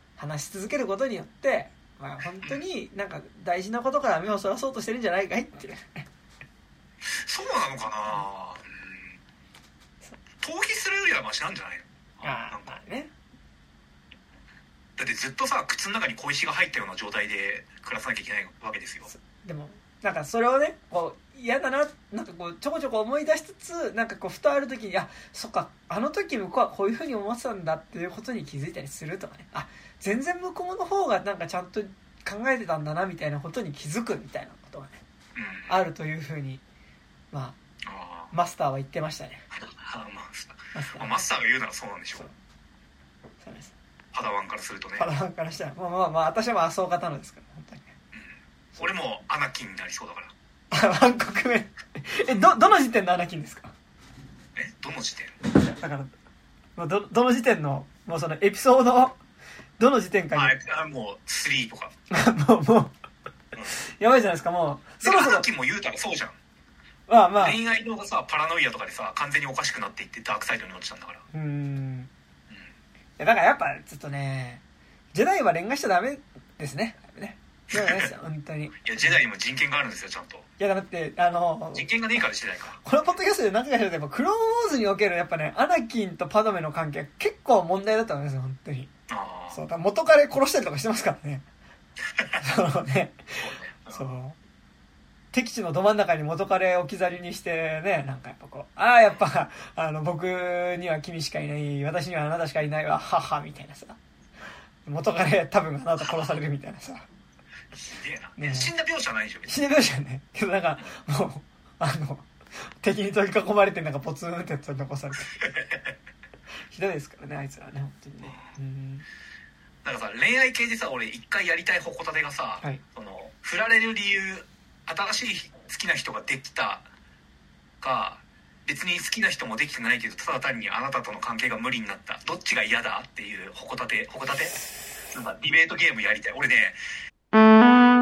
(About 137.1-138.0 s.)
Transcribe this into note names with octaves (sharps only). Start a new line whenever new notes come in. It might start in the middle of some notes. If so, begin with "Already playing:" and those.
A3
B3